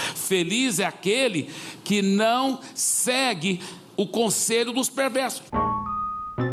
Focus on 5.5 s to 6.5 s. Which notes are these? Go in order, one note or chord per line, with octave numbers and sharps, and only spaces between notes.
A#1 D#2 G#3 A5 C#6
D#6
B2 C4 A6